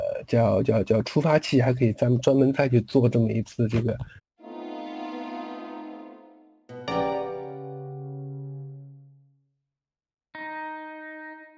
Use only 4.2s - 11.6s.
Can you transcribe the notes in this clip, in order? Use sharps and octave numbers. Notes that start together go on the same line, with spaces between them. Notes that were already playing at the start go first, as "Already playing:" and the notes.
A3 B3 C4 D#4 F4
B2
A#1 C#3 G4 B4 D5 F#5 A#5
D#4